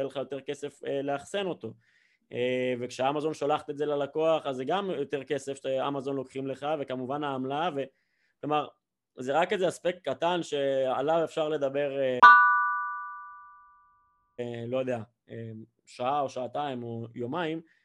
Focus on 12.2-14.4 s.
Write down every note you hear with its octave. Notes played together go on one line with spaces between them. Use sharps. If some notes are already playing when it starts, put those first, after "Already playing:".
B5 D6 F#6